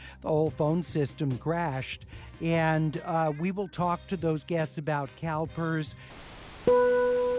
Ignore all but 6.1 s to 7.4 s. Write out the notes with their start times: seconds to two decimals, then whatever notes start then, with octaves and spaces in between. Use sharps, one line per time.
6.67 B4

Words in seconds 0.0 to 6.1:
The whole phone system crashed. And uh, we will talk to those guests about CalPERS,